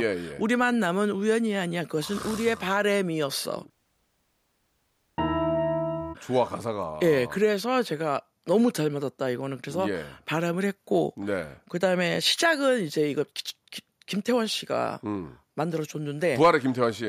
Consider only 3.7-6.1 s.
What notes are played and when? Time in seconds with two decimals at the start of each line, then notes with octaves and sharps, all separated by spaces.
5.18 D#2 D#3 E4 A#5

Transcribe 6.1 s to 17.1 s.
좋아, 가사가. 예, 그래서 제가 너무 잘 맞았다 이거는 그래서 예. 바람을 했고 네. 그다음에 시작은 이제 이거 기- 기- 김태원 씨가 음. 만들어 줬는데 부활의 김태환 씨.